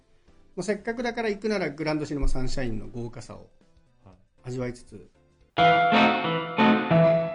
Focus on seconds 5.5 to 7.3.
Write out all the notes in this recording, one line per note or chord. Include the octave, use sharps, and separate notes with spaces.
E3 F5
A3 C4 D#4 F#4
E3
A3 C4 D#4 F#4
E3 E5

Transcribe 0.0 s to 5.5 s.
まあ、せっかくだから行くならグランドシネマサンシャインの豪華さをはい味わいつつ、